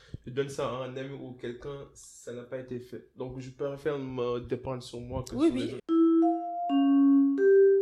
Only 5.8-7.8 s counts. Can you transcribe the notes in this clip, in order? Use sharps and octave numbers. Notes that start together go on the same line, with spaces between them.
E4
F5
C#4
G4